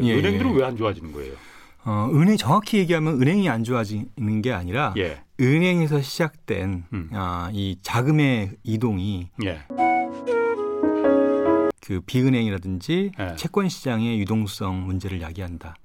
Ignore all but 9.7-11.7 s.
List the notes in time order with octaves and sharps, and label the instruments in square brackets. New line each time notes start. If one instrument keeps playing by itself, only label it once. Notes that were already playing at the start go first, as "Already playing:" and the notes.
Already playing: [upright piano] B3 C#4
[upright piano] E4 [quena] F#5
[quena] B4
A#4
G#4
[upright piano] D#4
C#4
E4